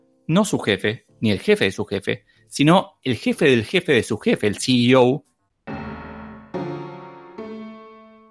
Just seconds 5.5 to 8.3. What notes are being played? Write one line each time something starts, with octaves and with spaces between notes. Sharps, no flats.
F1 D#2 C#4
D3 F3 F#3 C#4
A3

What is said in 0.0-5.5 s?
no su jefe, ni el jefe de su jefe, sino el jefe del jefe de su jefe, el CEO,